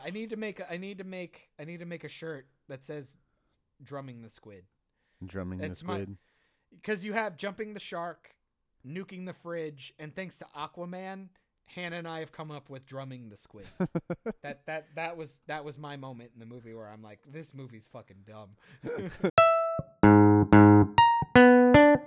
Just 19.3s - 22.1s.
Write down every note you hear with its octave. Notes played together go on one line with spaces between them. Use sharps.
E5
G#2
G#2
A#5
B3
D4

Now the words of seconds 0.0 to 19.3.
I need to make a, I need to make I need to make a shirt that says drumming the squid. Drumming the It's my- squid. because you have jumping the shark, nuking the fridge, and thanks to Aquaman, Hannah and I have come up with drumming the squid. that that that was that was my moment in the movie where I'm like, this movie's fucking dumb.